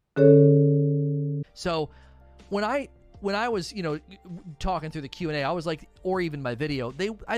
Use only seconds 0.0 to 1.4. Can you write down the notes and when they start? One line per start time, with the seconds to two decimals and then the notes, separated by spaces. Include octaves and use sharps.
0.16 D3 C#4 G#4 A4 C#5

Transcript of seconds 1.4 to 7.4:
So when I when I was, you know, talking through the Q and A, I was like, or even my video, they, I